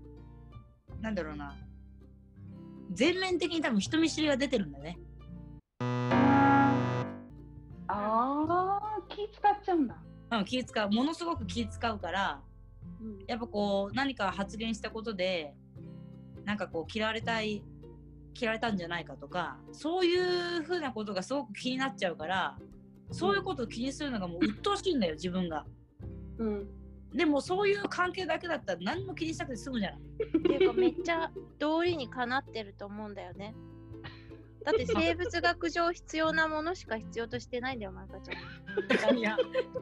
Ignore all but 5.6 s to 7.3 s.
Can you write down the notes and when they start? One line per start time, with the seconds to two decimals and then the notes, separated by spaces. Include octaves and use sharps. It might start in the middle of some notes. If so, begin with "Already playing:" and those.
5.80 B2
6.11 G1 C#4